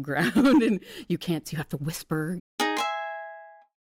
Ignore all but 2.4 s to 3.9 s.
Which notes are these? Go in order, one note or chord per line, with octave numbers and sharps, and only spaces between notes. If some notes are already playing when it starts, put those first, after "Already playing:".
D#4 G#4
E5 G#5 C6